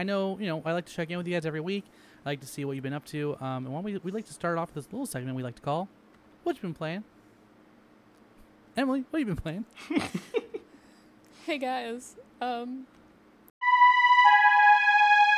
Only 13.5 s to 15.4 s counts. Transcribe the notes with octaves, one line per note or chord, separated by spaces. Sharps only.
B5
G#5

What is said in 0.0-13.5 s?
I know, you know, I like to check in with you guys every week. I like to see what you've been up to. Um, and why don't we we like to start off with this little segment we like to call "What you been playing?" Emily, what have you been playing? hey guys, um,